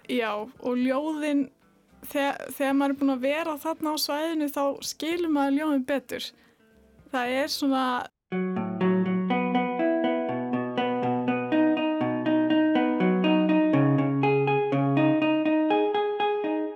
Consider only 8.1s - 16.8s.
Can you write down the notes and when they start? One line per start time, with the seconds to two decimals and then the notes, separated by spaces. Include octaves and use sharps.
8.32 F#3
8.56 A2
8.81 F#3
9.06 F#3
9.30 B3
9.55 B3
9.79 E4
10.04 B3
10.29 B2
10.53 B2
10.78 B3
11.03 B2
11.28 B3
11.52 D#4
11.77 D#4
12.01 B2
12.26 D#4
12.50 D#4
12.75 B3
13.00 F#3
13.24 D#4
13.49 D#4
13.73 C#3
13.98 C#3
14.23 G#4
14.47 G#4
14.72 C#3
14.97 D#4
15.22 D#4
15.45 D#4
15.70 G#4
15.94 G#4
16.20 G#4
16.44 D#4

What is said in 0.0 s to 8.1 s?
Já, og ljóðin, þegar, þegar maður er búin að vera þarna á svæðinu þá skilur maður ljóðin betur. Það er svona